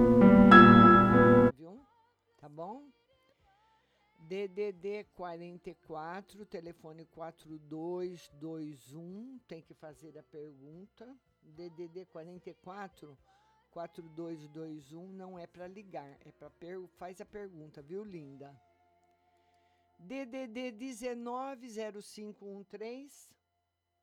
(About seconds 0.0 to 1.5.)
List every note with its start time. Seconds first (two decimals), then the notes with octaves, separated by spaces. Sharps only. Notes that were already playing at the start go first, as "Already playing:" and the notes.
Already playing: A#2 B3
0.21 G3
0.51 A#2 E6 G#6
0.82 A#2
1.13 B3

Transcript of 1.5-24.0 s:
viu? Tá bom? DDD 44, telefone 4221, tem que fazer a pergunta. DDD 44 4221 não é para ligar, é para per... faz a pergunta, viu, linda? DDD 190513